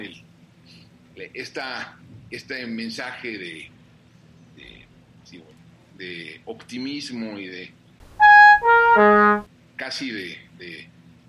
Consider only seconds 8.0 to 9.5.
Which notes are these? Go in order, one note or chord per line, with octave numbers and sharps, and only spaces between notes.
G#5
A#4
G#3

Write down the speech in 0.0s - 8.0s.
El, esta, este mensaje de, de, optimismo y de